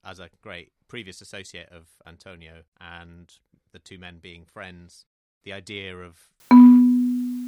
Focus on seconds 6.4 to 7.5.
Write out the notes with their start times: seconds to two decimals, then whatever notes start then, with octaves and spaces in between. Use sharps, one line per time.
6.51 B3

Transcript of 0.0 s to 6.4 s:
as a great previous associate of Antonio and the two men being friends, the idea of